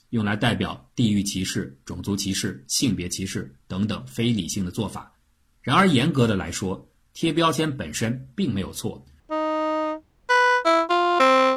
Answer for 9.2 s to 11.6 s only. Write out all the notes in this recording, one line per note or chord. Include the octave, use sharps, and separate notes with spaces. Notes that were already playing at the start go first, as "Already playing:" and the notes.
D#4
B4
E4
F4
C4